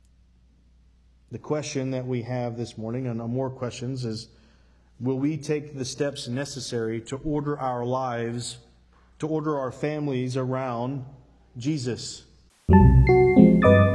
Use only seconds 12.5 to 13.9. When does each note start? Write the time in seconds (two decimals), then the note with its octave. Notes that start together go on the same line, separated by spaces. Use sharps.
12.69 F2 F#3 G3 A5
12.80 B1 C3
13.07 F#4 C7
13.36 F3 G#3 C4
13.62 G2 B4 D#5 D6 D#6 A6